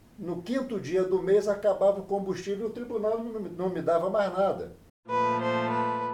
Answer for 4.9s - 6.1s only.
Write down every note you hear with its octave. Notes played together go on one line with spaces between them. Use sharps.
A#2 F3 A3 B4
C5
B4